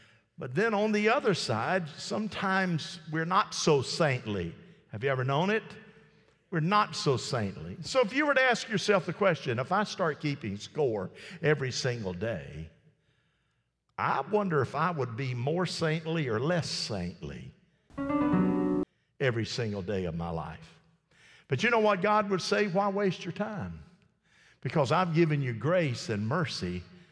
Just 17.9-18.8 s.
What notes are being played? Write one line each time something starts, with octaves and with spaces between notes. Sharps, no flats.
C#4
D4
B3
F#3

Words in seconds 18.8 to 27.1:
every single day of my life. But you know what God would say? Why waste your time? Because I've given you grace and mercy